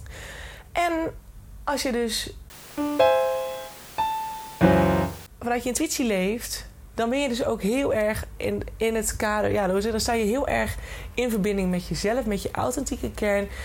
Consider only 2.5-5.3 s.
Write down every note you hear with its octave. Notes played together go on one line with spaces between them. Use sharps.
D4
C5 E5 G#5
A5
C#2 F#2 E3 F#3 C5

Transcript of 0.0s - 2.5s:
En als je dus